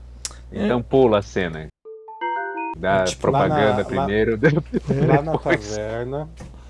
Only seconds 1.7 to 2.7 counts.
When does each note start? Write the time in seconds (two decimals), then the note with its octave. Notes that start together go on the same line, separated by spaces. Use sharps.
1.85 A4
2.08 A5
2.21 F4 B4 A#5 G6 C7 F#7
2.36 G4 F5 F#6 G6
2.54 E4 A#5 D#7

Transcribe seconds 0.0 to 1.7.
Então pula a cena.